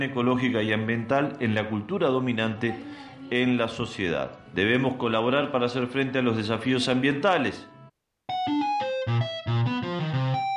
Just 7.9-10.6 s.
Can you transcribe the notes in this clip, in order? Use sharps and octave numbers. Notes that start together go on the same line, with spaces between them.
F#5
D4
G#5
C5
A#2
E5
A#2
B3
F3
D#3
C3
G5